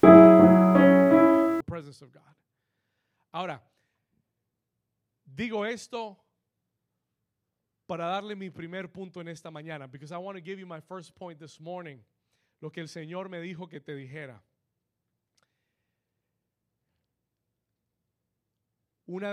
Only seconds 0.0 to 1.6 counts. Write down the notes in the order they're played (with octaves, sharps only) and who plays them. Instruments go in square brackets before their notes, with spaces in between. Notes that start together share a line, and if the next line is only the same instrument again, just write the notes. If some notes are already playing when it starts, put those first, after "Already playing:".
[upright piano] F#3 [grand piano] E4 G#4
[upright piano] F#3
C#4
E4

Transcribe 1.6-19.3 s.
presence of God. Ahora, digo esto para darle mi primer punto en esta mañana, because I want to give you my first point this morning, lo que el Señor me dijo que te dijera. Una